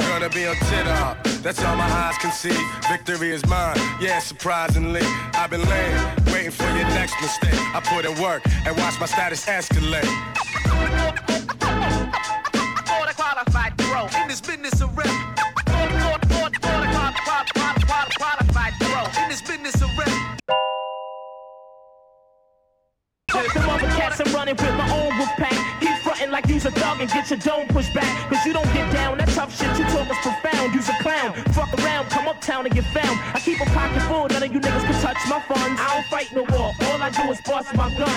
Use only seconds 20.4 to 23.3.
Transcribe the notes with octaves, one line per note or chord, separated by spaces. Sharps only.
C5 D#5 G5 B5 F7